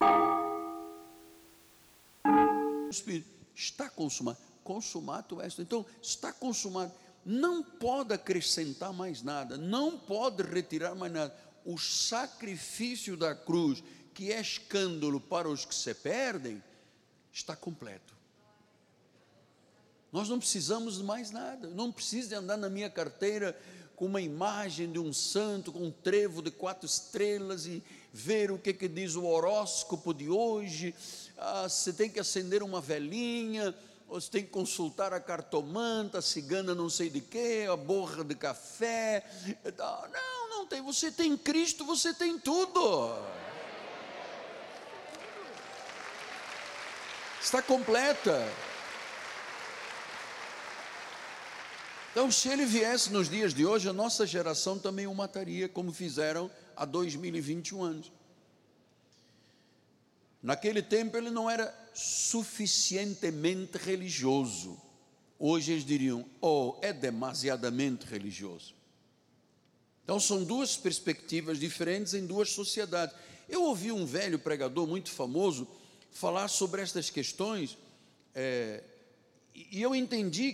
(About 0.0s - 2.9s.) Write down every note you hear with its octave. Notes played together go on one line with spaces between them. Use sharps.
E4 G#4 F5 G5 D#6
D4 A4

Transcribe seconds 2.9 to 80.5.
espírito. Está consumado. Consumado é Então, está consumado. Não pode acrescentar mais nada, não pode retirar mais nada o sacrifício da cruz, que é escândalo para os que se perdem, está completo. Nós não precisamos de mais nada, não preciso de andar na minha carteira com uma imagem de um santo, com um trevo de quatro estrelas e ver o que, que diz o horóscopo de hoje. Ah, você tem que acender uma velinha, você tem que consultar a cartomanta, a cigana não sei de quê, a borra de café. Não, não tem. Você tem Cristo, você tem tudo. Está completa. Então, se ele viesse nos dias de hoje, a nossa geração também o mataria, como fizeram há 2021 anos. Naquele tempo ele não era suficientemente religioso. Hoje eles diriam, oh, é demasiadamente religioso. Então são duas perspectivas diferentes em duas sociedades. Eu ouvi um velho pregador muito famoso falar sobre estas questões, é, e eu entendi